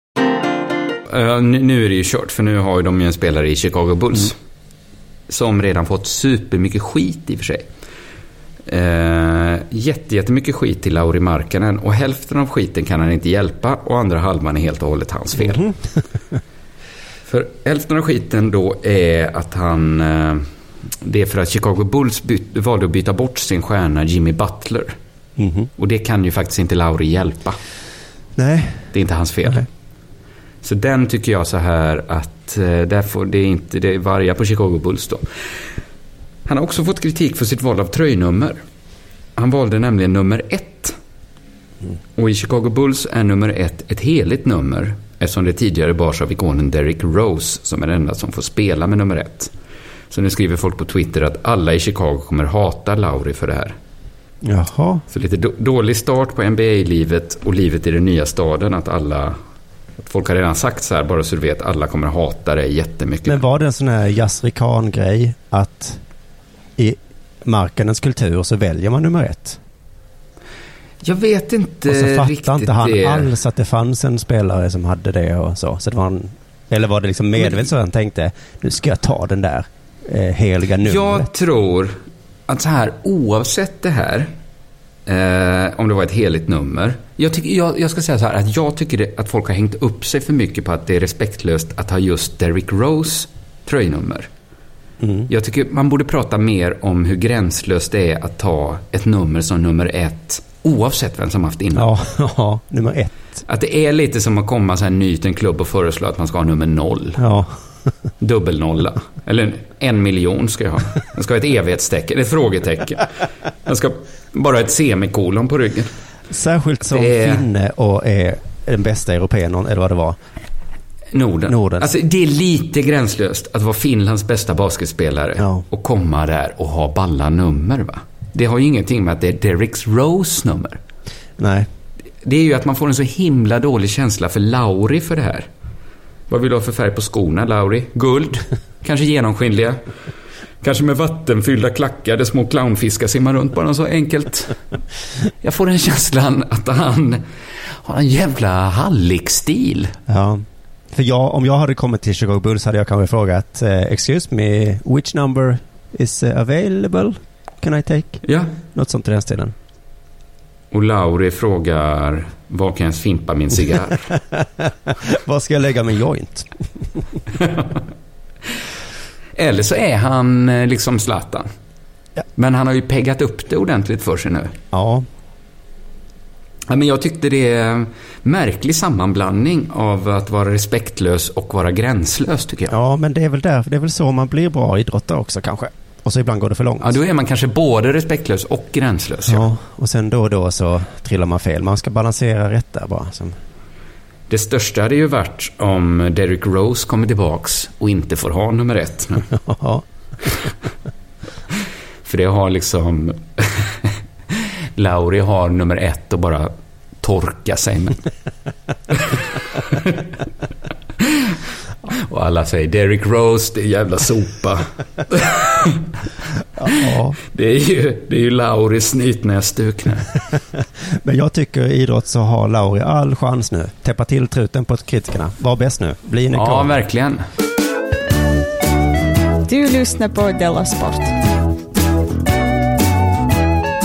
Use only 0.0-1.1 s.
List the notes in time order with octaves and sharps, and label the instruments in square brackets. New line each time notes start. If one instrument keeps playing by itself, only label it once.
[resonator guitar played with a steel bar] D3 F3 A3 C4 G4 A#4
D4 F4
D4 F4
A#4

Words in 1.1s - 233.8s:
Uh, nu, är det ju kört, för nu har ju de ju en spelare i Chicago Bulls. Som redan fått supermycket skit i och för sig. Jätte, jättemycket skit till Lauri Markkanen. Och hälften av skiten kan han inte hjälpa och andra halvan är helt och hållet hans fel. för hälften av skiten då är att han... eh, det är för att Chicago Bulls byt, valde att byta bort sin stjärna Jimmy Butler. Mhm. Och det kan ju faktiskt inte Lauri hjälpa. Nej, Det är inte hans fel. Nej. Så den tycker jag så här att eh, där får det är inte det är varga på Chicago Bulls då. Han har också fått kritik för sitt val av tröjnummer. Han valde nämligen nummer ett. Och i Chicago Bulls är nummer ett ett heligt nummer eftersom det tidigare bars av ikonen Derrick Rose som är den enda som får spela med nummer ett. Så nu skriver folk på Twitter att alla i Chicago kommer hata Lauri för det här. jaha. Så lite då- dålig start på NBA-livet och livet i den nya staden. Att alla... Att folk har redan sagt så här, bara så du vet, alla kommer hata dig jättemycket. Men var det en sån här jazzrikan-grej att i marknadens kultur så väljer man nummer ett? jag vet inte Och så riktigt fattar inte han det. alls att det fanns en spelare som hade det och så. så det var en, eller var det liksom medvetet så han tänkte, nu ska jag ta den där eh, heliga numret. Jag tror att så här, oavsett det här, eh, om det var ett heligt nummer. Jag, tycker, jag, jag ska säga så här, att jag tycker det, att folk har hängt upp sig för mycket på att det är respektlöst att ha just Derrick Rose tröjnummer. Mm. Jag tycker man borde prata mer om hur gränslöst det är att ta ett nummer som nummer ett, oavsett vem som haft innan. Ja, ja, nummer ett. Att det är lite som att komma så här ny till en klubb och föreslå att man ska ha nummer noll. Ja, Dubbelnolla. Eller en miljon ska jag ha. Den ska ha ett evighetstecken, ett frågetecken. Den ska bara ha ett semikolon på ryggen. Särskilt som Det finne och är den bästa europeen, eller vad det var. Norden. Norden. Alltså, det är lite gränslöst att vara Finlands bästa basketspelare Ja. och komma där och ha balla nummer. Va? Det har ju ingenting med att det är Derricks Rose nummer. Nej, Det är ju att man får en så himla dålig känsla för Lauri för det här. Vad vill du ha för färg på skorna, Lauri? Guld? Kanske genomskinliga? Kanske med vattenfyllda klackar där små clownfiskar simmar runt. Bara så enkelt. Jag får den känslan att han har en jävla hallickstil. ja. För jag, om jag hade kommit till Chicago Bulls hade jag kanske frågat eh, Excuse me, which number is eh, available? Can I take? Ja. Något sånt i den stilen. Och Lauri frågar, var kan jag fimpa min cigarr? Var ska jag lägga min joint? Eller så är han eh, liksom Zlatan. Ja. Men han har ju peggat upp det ordentligt för sig nu. Ja, Ja, men jag tyckte det är en märklig sammanblandning av att vara respektlös och vara gränslös, tycker jag. ja, men det är väl där, det är väl så man blir bra idrottare också kanske. Och så ibland går det för långt. Ja, då är man kanske både respektlös och gränslös. Ja. Ja, och sen då och då så trillar man fel. Man ska balansera rätt där bara. Som, Det största hade ju varit om Derrick Rose kommer tillbaks och inte får ha nummer ett ja, För det har liksom... Lauri har nummer ett och bara torka sig med. och alla säger Derrick Rose, det är jävla sopa. ja. Det är ju, det är ju Lauris snytnäsduk nu. Men jag tycker i idrott så har Lauri all chans nu. Täppa till truten på kritikerna. Var bäst nu. Bli en Ja, ikon. verkligen. Du lyssnar på Della Sport.